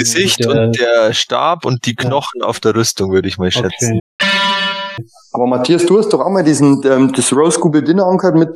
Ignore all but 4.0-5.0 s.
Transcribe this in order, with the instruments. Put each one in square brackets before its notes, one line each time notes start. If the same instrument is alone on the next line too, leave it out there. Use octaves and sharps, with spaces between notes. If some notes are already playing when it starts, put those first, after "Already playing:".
[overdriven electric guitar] D5 B5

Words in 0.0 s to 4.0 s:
Gesicht Der- und der Stab und die Knochen auf der Rüstung, würde ich mal schätzen.